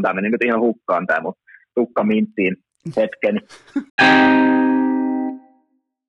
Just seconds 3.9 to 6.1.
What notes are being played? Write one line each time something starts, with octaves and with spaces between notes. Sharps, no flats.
C4 D4 D#4 G4 G5 G#5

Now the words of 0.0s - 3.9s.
Tämä meni nyt ihan hukkaan tämä mun tukka minttiin hetken.